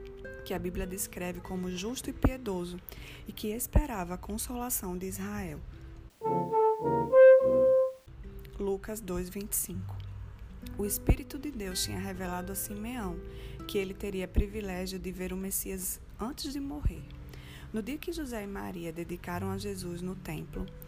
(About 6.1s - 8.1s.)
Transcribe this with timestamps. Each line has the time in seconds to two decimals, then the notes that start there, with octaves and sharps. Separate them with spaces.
6.22 E2 C#3 F3 A4
6.51 A4
6.81 D#2 C#3 E3 A#4
7.10 C5
7.39 C2 B2 C5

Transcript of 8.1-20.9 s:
Lucas 2:25. O Espírito de Deus tinha revelado a Simeão que ele teria privilégio de ver o Messias antes de morrer. No dia que José e Maria dedicaram a Jesus no templo,